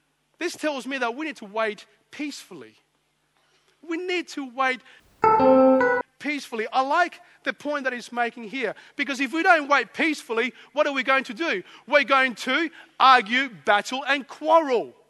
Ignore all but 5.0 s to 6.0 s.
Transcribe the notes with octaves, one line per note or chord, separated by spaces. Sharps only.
A4
C4
B4